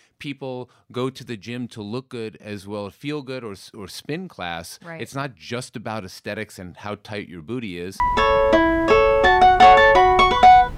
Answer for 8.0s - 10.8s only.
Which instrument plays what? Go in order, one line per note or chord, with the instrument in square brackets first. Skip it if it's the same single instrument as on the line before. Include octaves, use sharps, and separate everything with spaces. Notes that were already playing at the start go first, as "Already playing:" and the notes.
Already playing: [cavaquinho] B5
A4 C#5
E4
A4 C#5
F#4 A5
F#5
A4 C#5 F#5
A5
F#4 B5
C#6
B4
F#5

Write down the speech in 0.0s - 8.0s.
people go to the gym to look good as well feel good or or spin class. Right. It's not just about aesthetics and how tight your booty is.